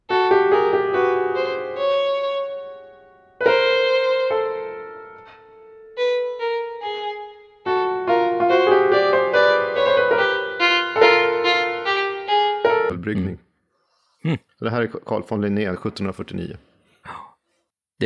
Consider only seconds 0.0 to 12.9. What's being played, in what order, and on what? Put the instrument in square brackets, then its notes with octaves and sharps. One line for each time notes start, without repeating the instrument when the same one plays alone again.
[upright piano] F#4 [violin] A4
[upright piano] G4
[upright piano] G#4 [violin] A#4
[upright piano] G4
[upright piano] F#4 [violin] B4
[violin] C5
C#5
[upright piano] B4
[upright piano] A#4 [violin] C5
[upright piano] A4
[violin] B4
A#4
G#4
[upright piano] F#4 [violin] A4
[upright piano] F4 [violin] A#4
[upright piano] F4
[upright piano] F#4 [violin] C5
[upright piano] G#4
G4
[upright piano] G4 [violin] D5
[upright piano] C5
[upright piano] B4 [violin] D5
[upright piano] B4 [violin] C#5
[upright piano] C5
B4
A#4
[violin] G4 [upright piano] B4
[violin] F4
[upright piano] A4
[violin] F4 [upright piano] A#4
[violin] F4
G4
G#4
[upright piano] A#4
A4